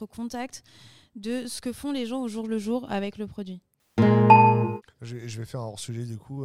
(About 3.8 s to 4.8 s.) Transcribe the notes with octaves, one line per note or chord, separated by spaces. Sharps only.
A#2 G#3
A5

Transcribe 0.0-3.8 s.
au contact de ce que font les gens au jour le jour avec le produit.